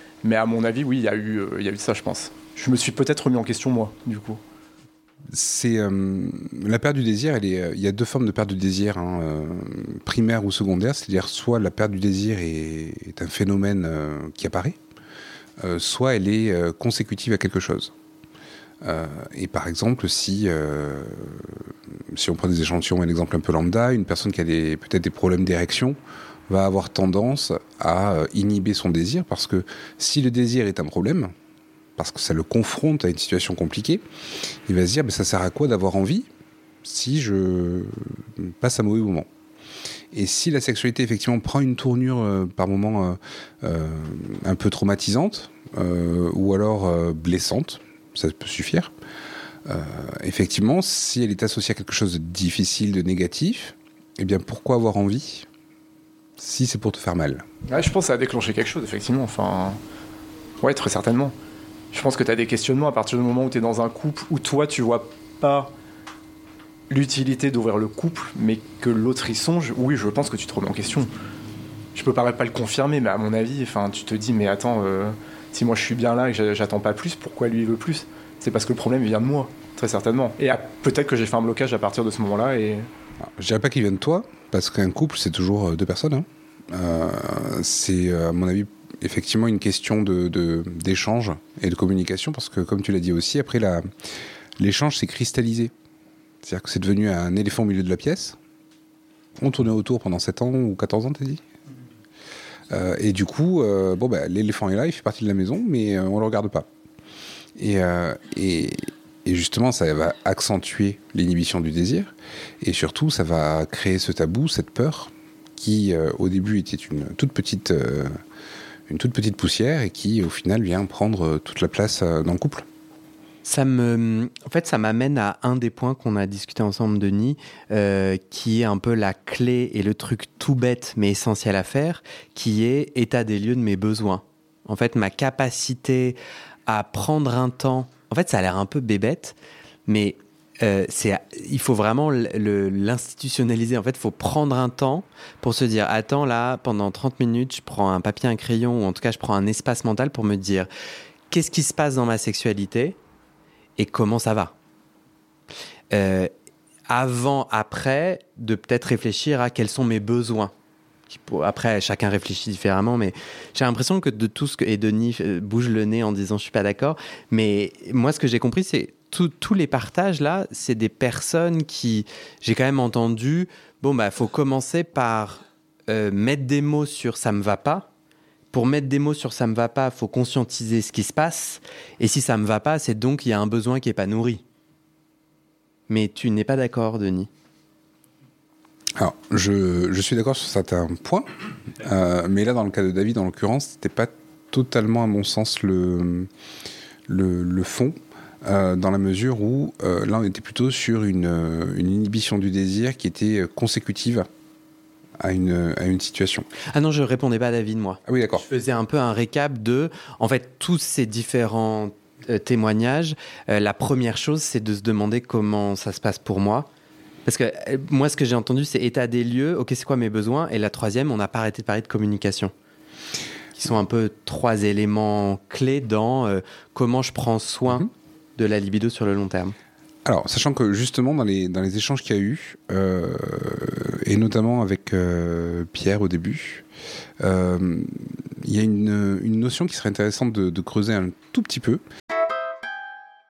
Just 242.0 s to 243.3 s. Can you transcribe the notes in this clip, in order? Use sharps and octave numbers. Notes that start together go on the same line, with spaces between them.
E4 F#4 A4 E5
C5 E5 D#6
G5 G#5